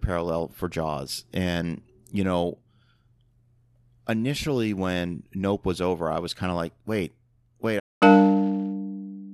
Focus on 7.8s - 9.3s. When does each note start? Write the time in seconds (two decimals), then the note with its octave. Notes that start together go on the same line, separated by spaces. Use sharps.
8.02 G3 D4 A#4 F5 A5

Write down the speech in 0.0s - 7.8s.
parallel for Jaws, and you know, initially when Nope was over, I was kind of like, wait, wait,